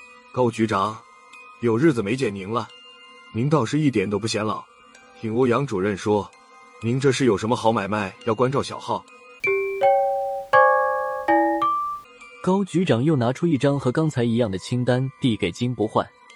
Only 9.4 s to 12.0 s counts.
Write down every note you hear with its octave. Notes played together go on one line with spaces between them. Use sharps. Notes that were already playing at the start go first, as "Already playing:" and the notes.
G4 D7
C#5 G5
C5 D5 G#5 C#6 D6 G#6
E4 D5 G#5 A#6
D6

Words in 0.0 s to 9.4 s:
：“高局长，有日子没见您了，您倒是一点都不显老。听欧阳主任说，您这是有什么好买卖要关照小号？”